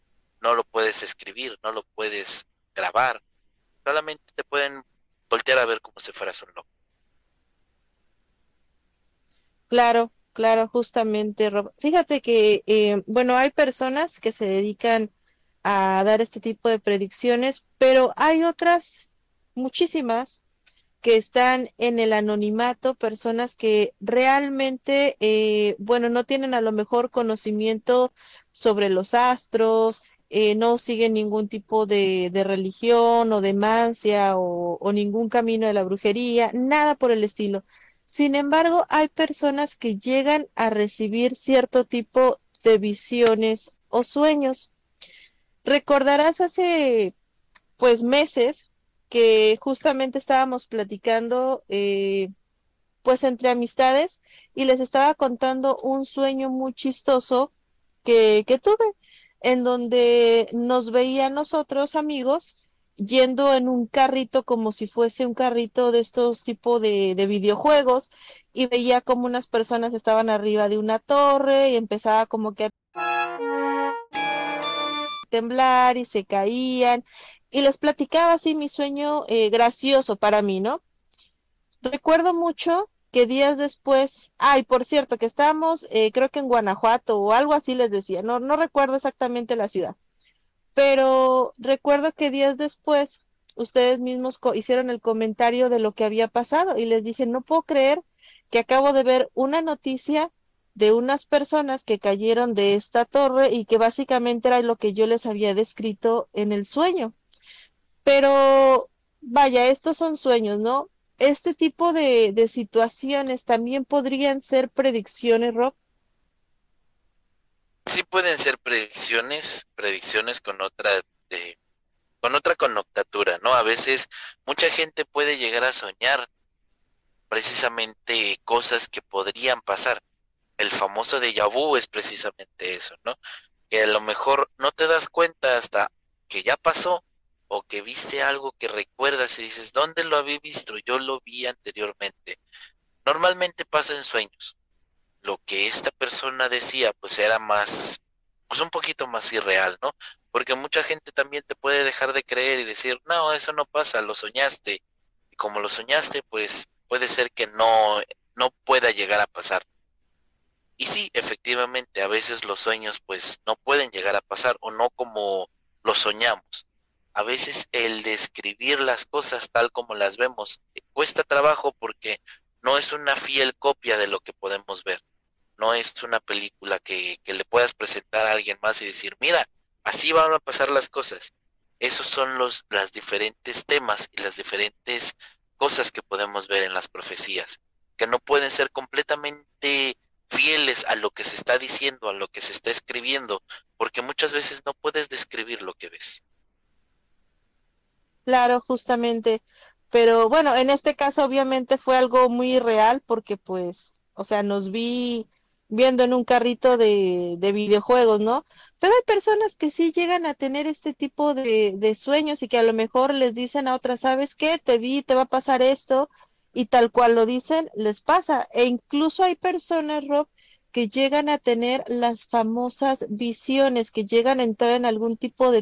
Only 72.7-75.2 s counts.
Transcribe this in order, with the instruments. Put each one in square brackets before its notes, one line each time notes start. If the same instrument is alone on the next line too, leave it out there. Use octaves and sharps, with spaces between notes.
[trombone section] E3 F4 [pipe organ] G#5 E6
[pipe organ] C#4 [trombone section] A#4
[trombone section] A2 D#3 E3 [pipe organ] D4 [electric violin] G#5 D7
[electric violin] D6